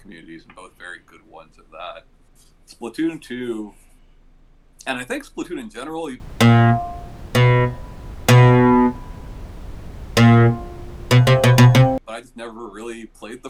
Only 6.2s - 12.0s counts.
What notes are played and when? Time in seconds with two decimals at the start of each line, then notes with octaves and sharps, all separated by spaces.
6.41 A#2
7.35 B2
8.29 B2
10.17 A#2
11.11 B2
11.27 C3
11.44 B2
11.58 B2
11.75 C3